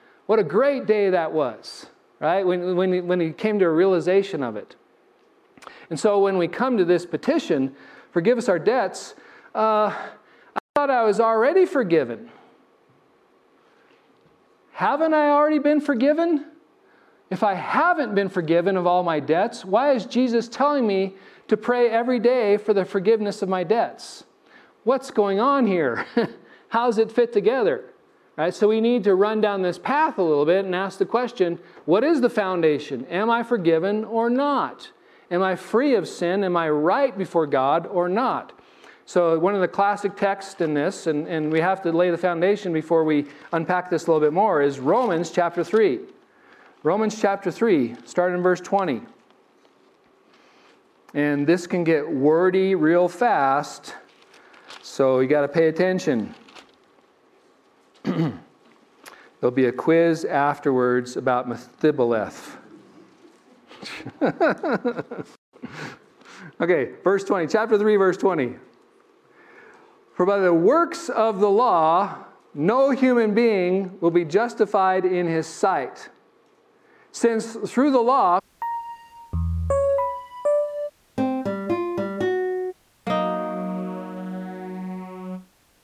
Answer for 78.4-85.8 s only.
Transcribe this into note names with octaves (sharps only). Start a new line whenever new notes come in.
A#5
E2
C#5
B5
D5
C4
G3
F4
G3
F#4
F#3 A#3 D#4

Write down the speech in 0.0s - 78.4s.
What a great day that was, right? When, when, he, when he came to a realization of it. And so when we come to this petition, forgive us our debts, uh, thought I was already forgiven. Haven't I already been forgiven? If I haven't been forgiven of all my debts, why is Jesus telling me to pray every day for the forgiveness of my debts? What's going on here? How does it fit together? Right? So we need to run down this path a little bit and ask the question what is the foundation? Am I forgiven or not? Am I free of sin? Am I right before God or not? So, one of the classic texts in this, and, and we have to lay the foundation before we unpack this a little bit more, is Romans chapter 3. Romans chapter 3, starting in verse 20. And this can get wordy real fast, so you got to pay attention. There'll be a quiz afterwards about Mephibosheth. okay, verse 20, chapter 3, verse 20. For by the works of the law, no human being will be justified in his sight, since through the law